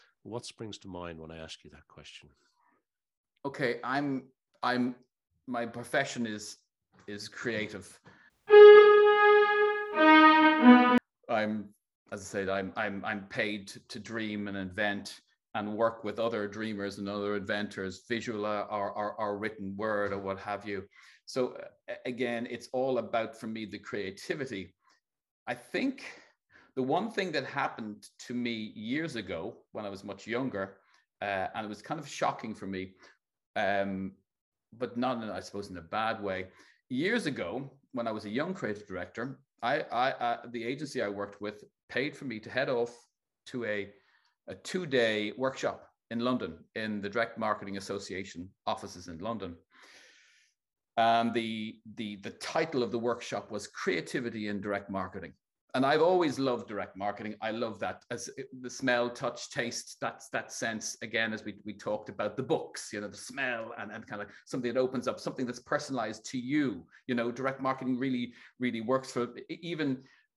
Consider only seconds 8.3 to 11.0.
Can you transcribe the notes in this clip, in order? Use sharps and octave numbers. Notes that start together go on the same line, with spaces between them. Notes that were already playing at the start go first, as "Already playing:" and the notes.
G#4
G#4
D#4
B3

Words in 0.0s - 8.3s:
What springs to mind when I ask you that question okay, I'm I'm my profession is is creative.